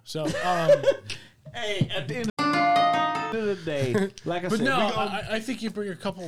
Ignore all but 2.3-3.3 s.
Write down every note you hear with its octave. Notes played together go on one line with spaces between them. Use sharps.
D4
F4
D#5
D#4
A4